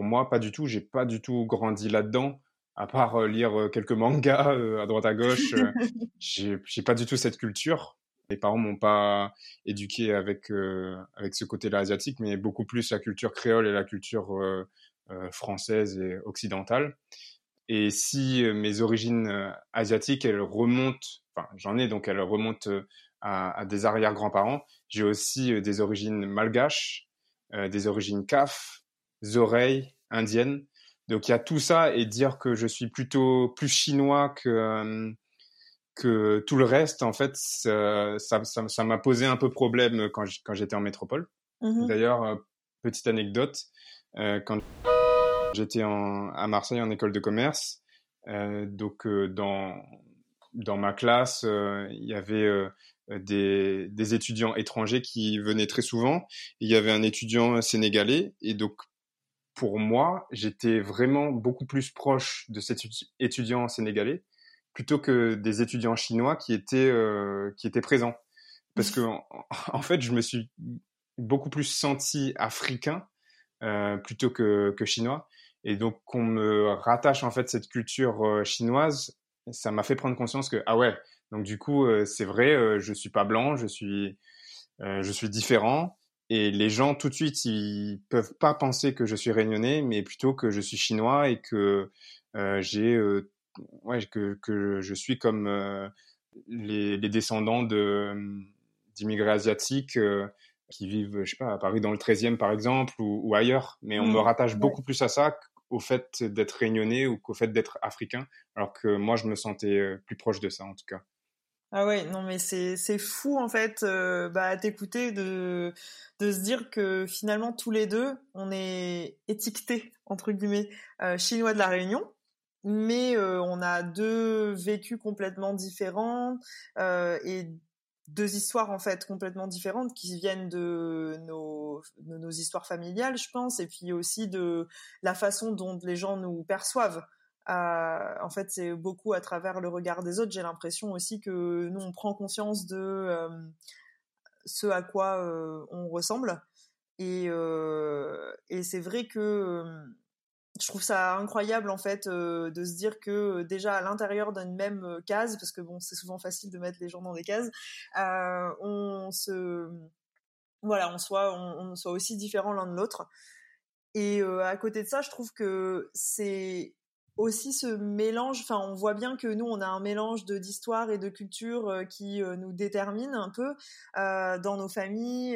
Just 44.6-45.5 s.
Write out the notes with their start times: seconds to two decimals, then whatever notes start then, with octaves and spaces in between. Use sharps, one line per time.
44.84 B4 D#5